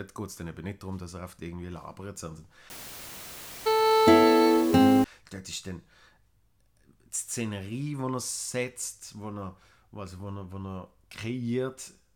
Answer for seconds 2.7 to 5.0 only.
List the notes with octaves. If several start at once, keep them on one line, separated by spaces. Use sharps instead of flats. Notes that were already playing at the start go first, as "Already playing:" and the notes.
A4
B3 E4 C#5
G#2 C4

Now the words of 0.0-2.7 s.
Dort geht es dann eben nicht darum, dass er oft irgendwie labert, sondern